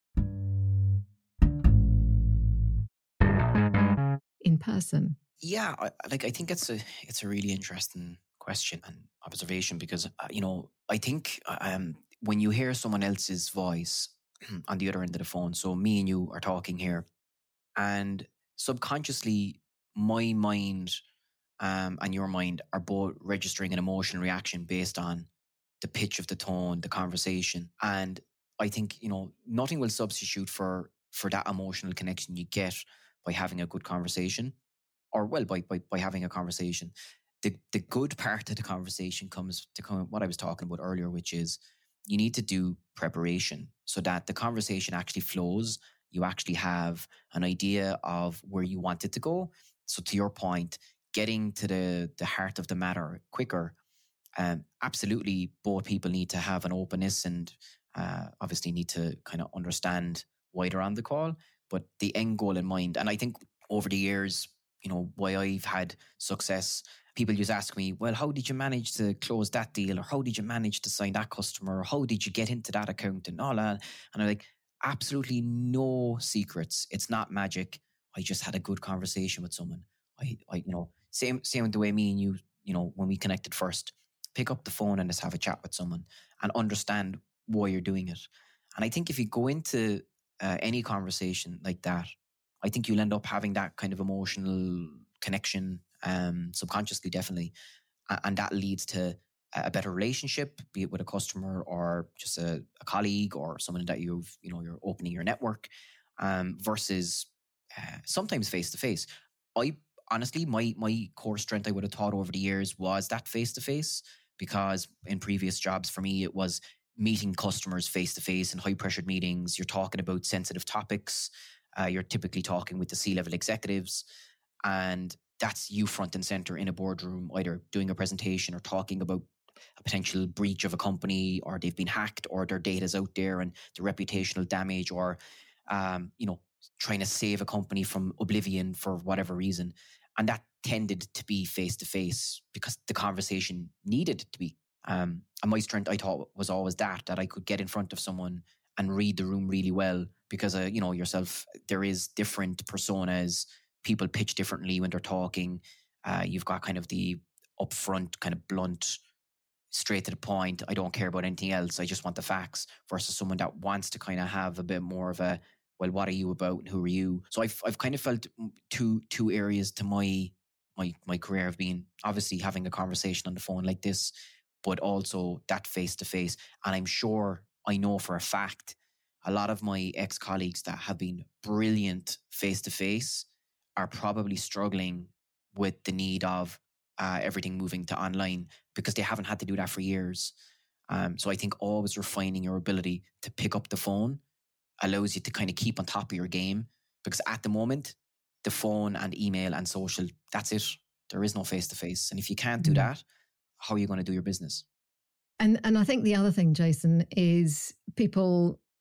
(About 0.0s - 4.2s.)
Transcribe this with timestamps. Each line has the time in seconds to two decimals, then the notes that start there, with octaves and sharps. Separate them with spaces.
0.17 G2
1.42 D3
1.64 A1 G#2
3.20 D1 G2
3.39 A#1
3.55 G#2 G#3
3.74 G2 G#3
3.97 C#3